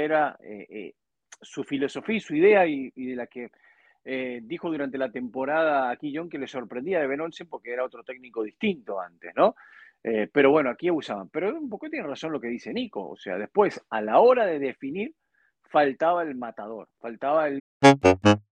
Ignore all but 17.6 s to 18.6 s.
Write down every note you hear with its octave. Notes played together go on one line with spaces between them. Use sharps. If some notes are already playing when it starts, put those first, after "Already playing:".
C#3
F#2
G#2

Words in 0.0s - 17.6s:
era eh, eh, su filosofía y su idea y, de la que eh, dijo durante la temporada aquí John que le sorprendía de Ben Olsen porque era otro técnico distinto antes, ¿no? Pero bueno, aquí abusaban. Pero un poco tiene razón lo que dice Nico. O sea, después, a la hora de definir, faltaba el matador, faltaba el